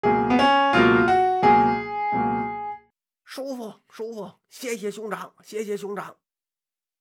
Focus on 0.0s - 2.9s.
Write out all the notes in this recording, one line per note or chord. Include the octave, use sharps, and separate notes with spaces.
C#2 B2 F#3 A#3 G#4
B3
C#4
C#2 B2 F#3 A#3 F4
F#4
C#2 B2 F#3 A#3 G#4
C#2 B2 F#3 A#3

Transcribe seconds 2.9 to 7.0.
舒服，舒服，谢谢兄长，谢谢兄长。